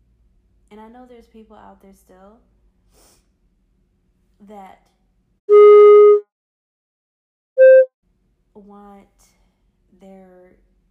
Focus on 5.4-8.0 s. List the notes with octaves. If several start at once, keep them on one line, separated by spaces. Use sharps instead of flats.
G#4
C5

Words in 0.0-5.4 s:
And I know there's people out there still that